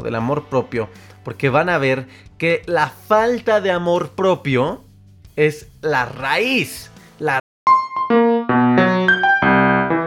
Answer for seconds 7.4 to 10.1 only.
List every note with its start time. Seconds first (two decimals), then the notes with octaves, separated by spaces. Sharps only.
7.67 C6
7.96 C6
8.10 A#3
8.49 B2
8.78 F#3
9.08 G6
9.23 G5
9.42 C2
9.90 E3